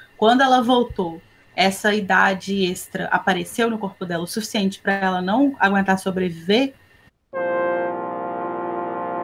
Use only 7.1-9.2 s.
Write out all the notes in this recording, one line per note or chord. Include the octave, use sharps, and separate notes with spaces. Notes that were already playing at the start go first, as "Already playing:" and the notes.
C2 A#2 F3 C5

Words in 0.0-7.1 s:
quando ela voltou, essa idade extra apareceu no corpo dela o suficiente para ela não aguentar sobreviver,